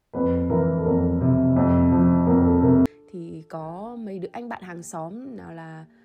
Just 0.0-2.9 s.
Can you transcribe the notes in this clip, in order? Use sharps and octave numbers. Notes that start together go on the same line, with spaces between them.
F2 B4
E3 A#4
A4
F2 A#4
C3
F2
F3
F2 A#4
A4
C3 A#4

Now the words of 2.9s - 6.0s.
Thì có mấy đứa anh bạn hàng xóm nào là